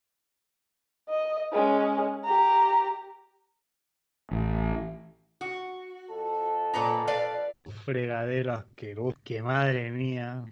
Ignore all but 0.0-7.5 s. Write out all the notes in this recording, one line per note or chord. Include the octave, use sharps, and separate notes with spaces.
D#5
G#3 C#4
G4 A#5
A1
F#4
F2 A4
A#2 B4 A#5
B4 D5 F5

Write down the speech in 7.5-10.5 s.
fregadero asqueroso. Que madre mía,